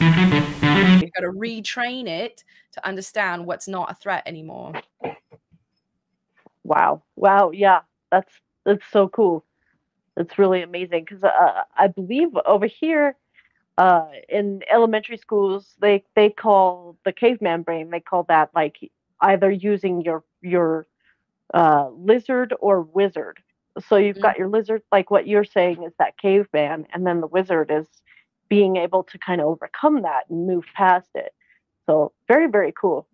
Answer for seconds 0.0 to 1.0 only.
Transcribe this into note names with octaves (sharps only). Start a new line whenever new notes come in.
E3
F#3
D3
D3
G3
F#3